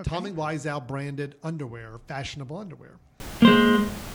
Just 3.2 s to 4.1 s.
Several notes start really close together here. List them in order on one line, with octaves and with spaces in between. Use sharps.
A#3 C5 G#3